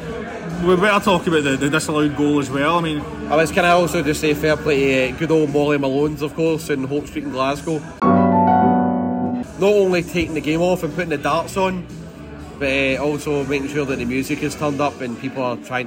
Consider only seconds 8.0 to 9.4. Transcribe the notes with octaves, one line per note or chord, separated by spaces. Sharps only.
G2 F#3 B3 C#6
B5
A5
F#5
G2 F#3 B3
B2 G3 B3